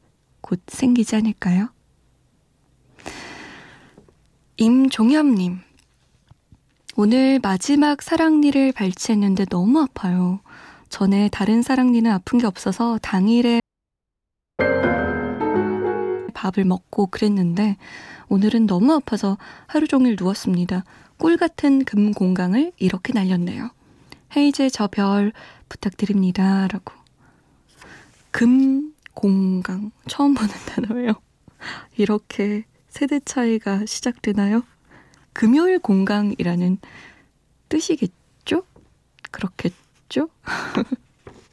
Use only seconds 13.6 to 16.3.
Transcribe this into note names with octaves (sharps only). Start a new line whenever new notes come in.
F#1 C4 A#4 D5 G6 C7
D#2 B3 F4 B4 G6
E1
D#4 A4
G#2 F#4
F#4 G#4 A#4